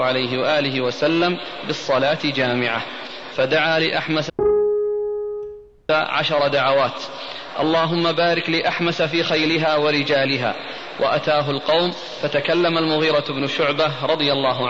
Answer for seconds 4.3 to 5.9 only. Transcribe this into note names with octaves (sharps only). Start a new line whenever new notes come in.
G#4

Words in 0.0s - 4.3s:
عليه وآله وسلم بالصلاة جامعة. فدعا لأحمس